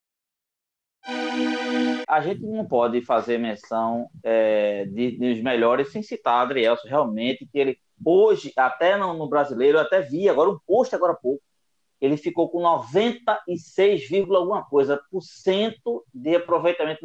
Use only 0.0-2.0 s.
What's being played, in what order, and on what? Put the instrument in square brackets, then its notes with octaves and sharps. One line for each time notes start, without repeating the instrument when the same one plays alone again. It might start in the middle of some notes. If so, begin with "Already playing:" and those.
[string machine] B3 D#4 B4 G5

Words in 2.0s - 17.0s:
a gente não pode fazer menção é, de, de, melhores sem citar Adrielso, realmente, que ele, hoje, até no, no, brasileiro, eu até vi, agora um post agora há pouco, ele ficou com 96, alguma coisa por cento de aproveitamento